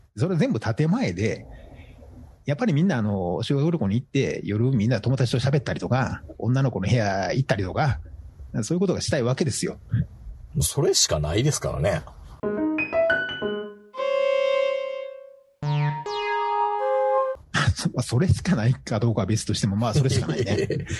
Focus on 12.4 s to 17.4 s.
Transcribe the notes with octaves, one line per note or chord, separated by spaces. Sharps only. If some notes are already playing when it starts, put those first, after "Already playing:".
G#3
D#4
D#7
E5
F#6
F#7
G#3
C5 C#5
D3 A#5
G#4 A#5 C6 D6
C5 D6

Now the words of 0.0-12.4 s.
それ全部建前で、やっぱりみんなあの、修学旅行に行って夜みんな友達と喋ったりとか、女の子の部屋行ったりとか、そういうことがしたいわけですよ。それしかないですからね。